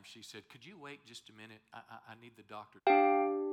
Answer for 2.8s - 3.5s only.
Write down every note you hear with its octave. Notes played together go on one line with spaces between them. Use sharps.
D4 G4 F5 G5